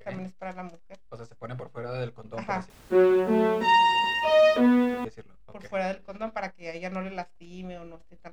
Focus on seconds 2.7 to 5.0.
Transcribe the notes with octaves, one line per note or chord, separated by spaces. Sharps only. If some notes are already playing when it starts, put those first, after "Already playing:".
F#3
A3
A#5
D#5
B3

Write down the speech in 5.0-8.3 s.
decirlo. por fuera del condón para que a ella no le lastime o no esté tan